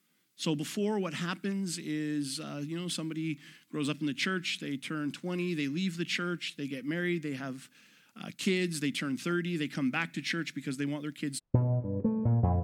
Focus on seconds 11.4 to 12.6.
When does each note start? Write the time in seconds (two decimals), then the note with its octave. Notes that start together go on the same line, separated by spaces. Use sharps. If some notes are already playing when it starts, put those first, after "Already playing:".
11.54 B2
11.84 G2
12.04 A3
12.25 A#2
12.43 F2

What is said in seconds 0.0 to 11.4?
So before, what happens is, uh, you know, somebody grows up in the church, they turn 20, they leave the church, they get married, they have uh, kids, they turn 30, they come back to church because they want their kids